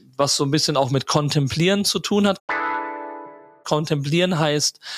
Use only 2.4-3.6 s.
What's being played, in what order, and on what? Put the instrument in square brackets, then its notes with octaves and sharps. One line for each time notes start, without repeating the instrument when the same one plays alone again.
[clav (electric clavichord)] D4 E4 G#4 A4 B4